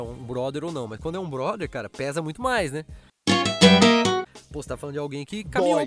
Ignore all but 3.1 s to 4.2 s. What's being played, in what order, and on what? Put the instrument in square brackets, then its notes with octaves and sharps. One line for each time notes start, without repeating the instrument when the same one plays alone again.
[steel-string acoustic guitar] C#4 F4 C#5
E5
F#2 G3 B4 E5 G5
A#3 A#4 D#5 E5
F#4